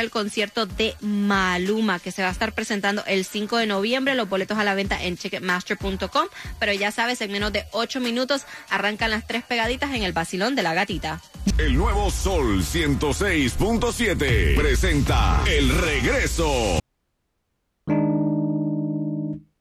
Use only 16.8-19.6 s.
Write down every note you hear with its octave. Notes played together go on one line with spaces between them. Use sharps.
D#3 G#3 D4 D#4